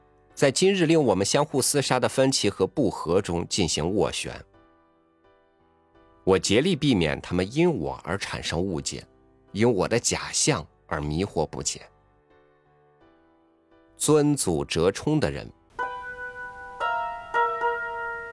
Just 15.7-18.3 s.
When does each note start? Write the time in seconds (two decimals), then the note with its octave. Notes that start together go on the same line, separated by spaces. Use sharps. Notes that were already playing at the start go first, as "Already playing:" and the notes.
15.79 B4 G5
16.80 E5 F5 A#5 E6
17.34 A#4 E5
17.61 A#4